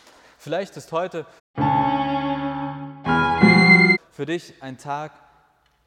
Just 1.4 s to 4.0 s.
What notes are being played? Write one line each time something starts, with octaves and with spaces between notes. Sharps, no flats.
D2 C#4 A5
E2 G#5 B5 F6
F3 G3 F#4 C7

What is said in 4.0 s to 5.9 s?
für dich ein Tag,